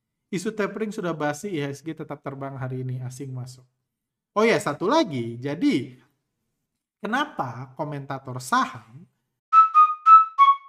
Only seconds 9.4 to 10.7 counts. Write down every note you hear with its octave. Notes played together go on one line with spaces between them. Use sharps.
E6
D#6
E6
C#6